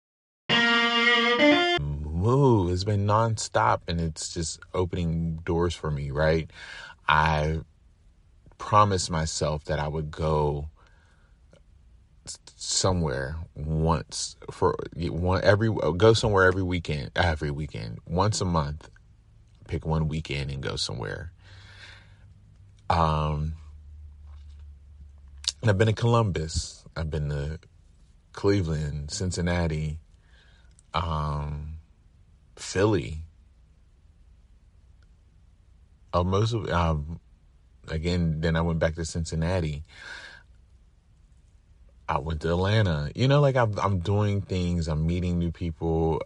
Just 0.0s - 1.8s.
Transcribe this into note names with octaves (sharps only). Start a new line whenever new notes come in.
A#3
D4
F4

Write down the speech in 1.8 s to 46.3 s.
move. It's been nonstop and it's just opening doors for me, right? I promised myself that I would go somewhere once for one every go somewhere every weekend every weekend once a month pick one weekend and go somewhere um and I've been in Columbus I've been to Cleveland Cincinnati um Philly uh, most of um again then I went back to Cincinnati I went to Atlanta. You know, like I'm, I'm doing things. I'm meeting new people.